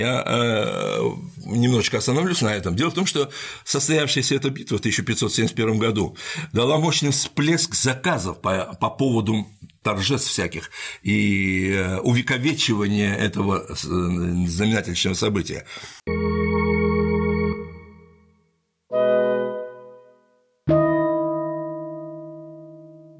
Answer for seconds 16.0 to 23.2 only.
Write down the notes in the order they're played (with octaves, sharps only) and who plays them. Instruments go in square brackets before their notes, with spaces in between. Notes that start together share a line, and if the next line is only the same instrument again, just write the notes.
[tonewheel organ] E2 G#3 A#4 C#6
[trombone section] B2 G#3 B4 [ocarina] D#5
[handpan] D#3 E4 D#5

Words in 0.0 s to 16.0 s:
Я э, немножечко остановлюсь на этом. Дело в том, что состоявшаяся эта битва в 1571 году дала мощный всплеск заказов по, по поводу торжеств всяких и э, увековечивания этого знаменательного события.